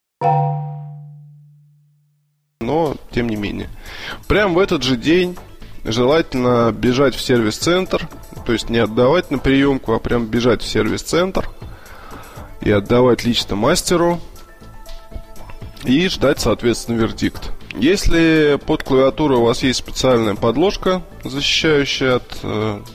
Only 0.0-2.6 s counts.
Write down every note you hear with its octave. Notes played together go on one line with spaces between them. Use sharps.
D3 F5 G5